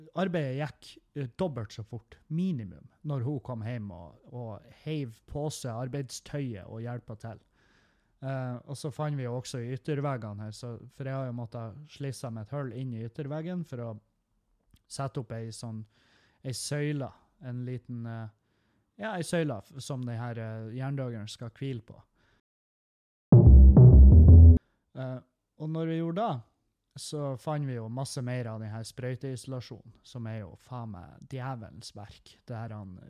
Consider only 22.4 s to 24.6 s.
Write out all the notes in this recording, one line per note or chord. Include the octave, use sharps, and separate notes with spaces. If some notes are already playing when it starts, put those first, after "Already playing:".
A#2
C2
B2
C2
D#2
E2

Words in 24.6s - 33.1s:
Uh, og når vi gjorde det, så fant vi jo masse mer av denne sprøyteisolasjonen, som er jo faen meg djevelens verk. Det her han